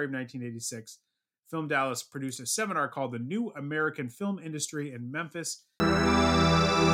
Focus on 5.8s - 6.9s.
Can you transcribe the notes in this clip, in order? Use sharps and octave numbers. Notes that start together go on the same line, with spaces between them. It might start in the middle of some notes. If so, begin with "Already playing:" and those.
Already playing: E2 E3 G3 E6
D6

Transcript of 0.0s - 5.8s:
of 1986, Film Dallas produced a seminar called The New American Film Industry in Memphis,